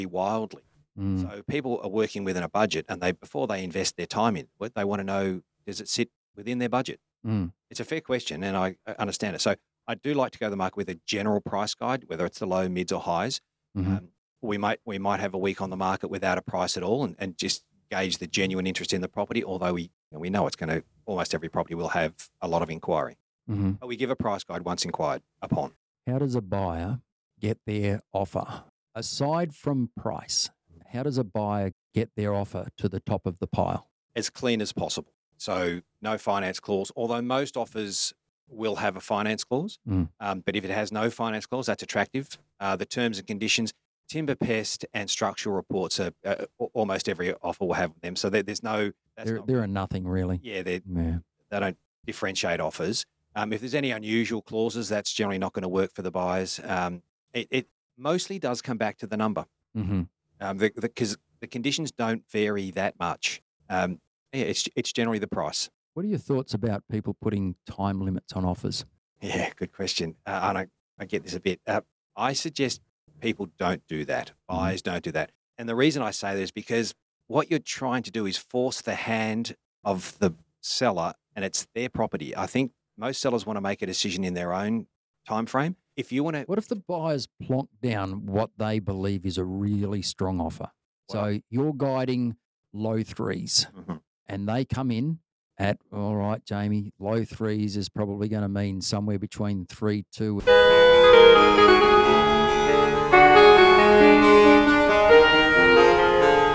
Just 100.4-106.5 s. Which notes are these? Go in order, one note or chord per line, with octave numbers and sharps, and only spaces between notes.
G#3 B4
F3
F3
G#4
G#3 A#4
G#2 G#4
G#3 G#4
F#4
D2 G#4
D2
D2
D2
D3
D3
D4 F#4
G#3 G#4
F3 F#4
G#3
D4
G#3
D4
D4
G#3
D#3 A#4
D#3
F2
F3 G#4
F3
D3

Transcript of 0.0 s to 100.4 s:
wildly. Mm. So people are working within a budget and they before they invest their time in it, they want to know does it sit within their budget? Mm. It's a fair question and I understand it. So I do like to go to the market with a general price guide, whether it's the low, mids, or highs. Mm-hmm. Um, we might we might have a week on the market without a price at all and, and just gauge the genuine interest in the property although we you know, we know it's going to almost every property will have a lot of inquiry mm-hmm. but we give a price guide once inquired upon how does a buyer get their offer aside from price how does a buyer get their offer to the top of the pile as clean as possible so no finance clause although most offers will have a finance clause mm. um, but if it has no finance clause that's attractive uh, the terms and conditions timber pest and structural reports are uh, almost every offer will have them. So there, there's no. There, there are nothing really. Yeah, yeah, they don't differentiate offers. Um, if there's any unusual clauses, that's generally not going to work for the buyers. Um, it, it, mostly does come back to the number because mm-hmm. um, the, the, the, conditions don't vary that much. Um, yeah, it's it's generally the price. What are your thoughts about people putting time limits on offers? Yeah, good question. Uh, and I, I get this a bit. Uh, I suggest People don't do that. Mm-hmm. Buyers don't do that. And the reason I say that is because what you're trying to do is force the hand of the seller and it's their property. I think most sellers want to make a decision in their own time frame. If you want to What if the buyers plonk down what they believe is a really strong offer? so you're guiding low 3s mm-hmm. and they come in at all right, Jamie, low threes is probably going to mean somewhere between three two